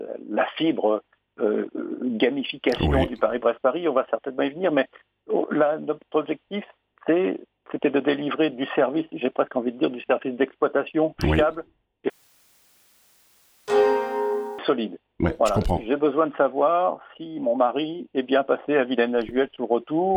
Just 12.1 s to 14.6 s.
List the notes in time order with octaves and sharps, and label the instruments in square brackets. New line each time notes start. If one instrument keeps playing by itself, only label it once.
[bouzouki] G#3 A#3 C4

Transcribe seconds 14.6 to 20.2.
et solide. Ouais, voilà. J'ai besoin de savoir si mon mari est bien passé à Vilaine-la-Juelle sur le retour.